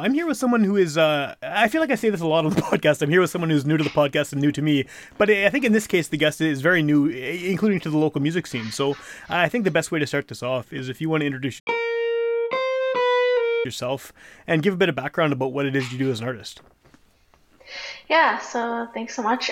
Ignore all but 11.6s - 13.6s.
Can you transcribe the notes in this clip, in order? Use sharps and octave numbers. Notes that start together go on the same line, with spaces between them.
A#4
C5
B4
A#4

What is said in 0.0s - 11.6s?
I'm here with someone who is, uh, I feel like I say this a lot on the podcast. I'm here with someone who's new to the podcast and new to me. But I think in this case, the guest is very new, including to the local music scene. So I think the best way to start this off is if you want to introduce